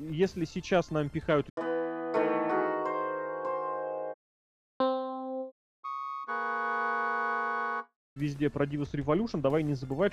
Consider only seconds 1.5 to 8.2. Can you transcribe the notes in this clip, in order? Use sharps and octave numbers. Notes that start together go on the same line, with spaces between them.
E3 B3
D#3 E3 A3
F#4 G#4 A#4
C5
C5
C4
C#6 D#6
A#3 G#4 B4 C#6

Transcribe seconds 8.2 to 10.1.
везде про Divas Revolution, давай не забывать,